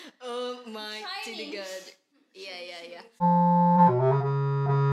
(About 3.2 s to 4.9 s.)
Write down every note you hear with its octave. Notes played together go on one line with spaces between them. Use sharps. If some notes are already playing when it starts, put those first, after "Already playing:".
Already playing: F3
F3
B2
C3
C#3
C#3
C#3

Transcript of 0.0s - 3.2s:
Oh my god. Iya iya iya.